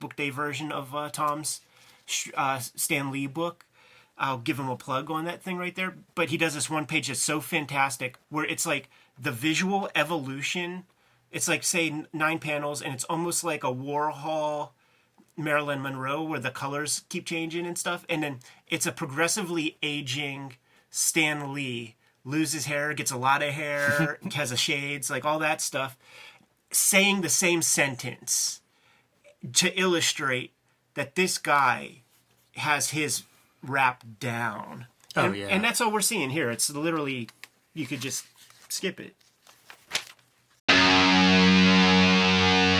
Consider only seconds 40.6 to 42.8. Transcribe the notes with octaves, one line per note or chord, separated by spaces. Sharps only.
C#2 F#2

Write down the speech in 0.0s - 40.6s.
book day version of uh, Tom's uh, Stan Lee book. I'll give him a plug on that thing right there. But he does this one page that's so fantastic where it's like the visual evolution. It's like say nine panels, and it's almost like a Warhol Marilyn Monroe where the colors keep changing and stuff. And then it's a progressively aging Stan Lee loses hair, gets a lot of hair, has a shades, like all that stuff, saying the same sentence to illustrate that this guy has his rap down. Oh, and, yeah. and that's all we're seeing here. It's literally you could just skip it.